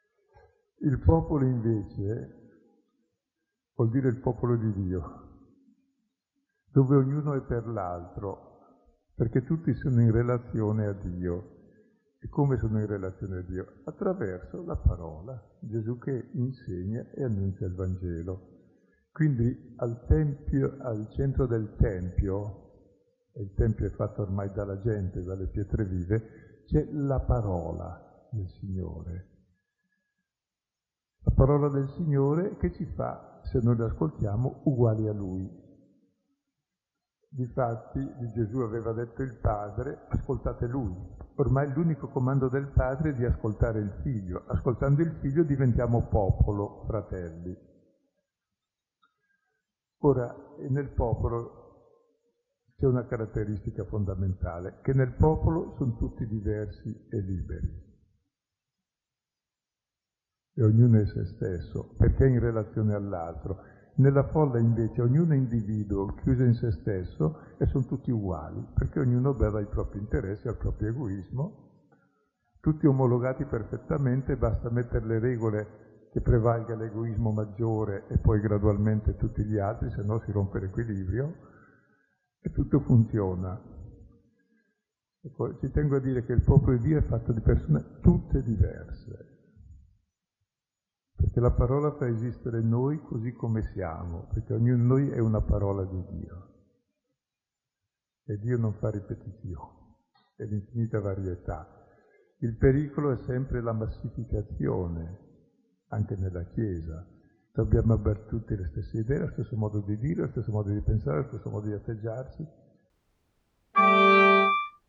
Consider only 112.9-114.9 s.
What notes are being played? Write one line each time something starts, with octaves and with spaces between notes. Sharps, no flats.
G3 A3 G4 D6